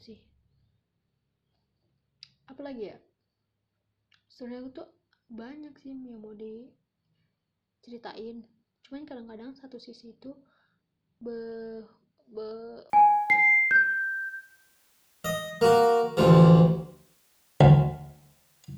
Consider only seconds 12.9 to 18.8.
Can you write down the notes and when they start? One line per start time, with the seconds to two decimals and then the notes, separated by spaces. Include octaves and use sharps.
12.93 G#5
13.30 C7
13.71 G6
15.25 D#5
15.61 A#3 F#4
16.17 A1 D2 F3
17.61 D2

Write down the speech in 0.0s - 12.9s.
sih. Apalagi ya? Sebenarnya aku tuh banyak sih yang mau diceritain. Cuman kadang-kadang satu sisi itu be, be,